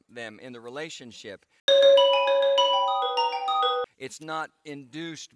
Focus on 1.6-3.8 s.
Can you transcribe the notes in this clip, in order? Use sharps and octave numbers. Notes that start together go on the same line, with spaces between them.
C#5
C#5
B5
G#5
C#5
C#5
B5
G5
D#6
B4
A#5
G5
D#6
B4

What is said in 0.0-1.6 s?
them in the relationship.